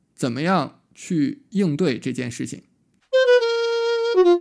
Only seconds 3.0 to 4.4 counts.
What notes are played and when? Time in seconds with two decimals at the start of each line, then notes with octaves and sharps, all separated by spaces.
3.13 C5
3.25 B4
3.39 A#4
4.15 F#4
4.24 F4